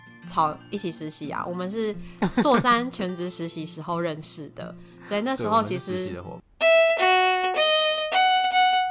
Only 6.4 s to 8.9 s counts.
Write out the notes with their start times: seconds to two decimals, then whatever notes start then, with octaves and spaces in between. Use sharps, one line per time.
6.60 E5
6.99 F#4
7.56 D#5
8.11 F#5
8.52 F#5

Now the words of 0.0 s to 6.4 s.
草一起实习啊，我们是硕三全职实习时候认识的， 所以那时候其实